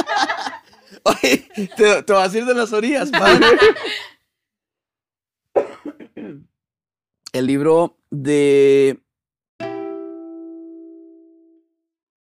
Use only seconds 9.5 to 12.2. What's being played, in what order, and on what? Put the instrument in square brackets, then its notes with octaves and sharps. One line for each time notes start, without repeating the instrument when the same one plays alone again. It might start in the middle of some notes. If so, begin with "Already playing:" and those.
[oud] E4 G4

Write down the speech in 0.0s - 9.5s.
Oye, te, te vas a ir de las orillas, padre. El libro de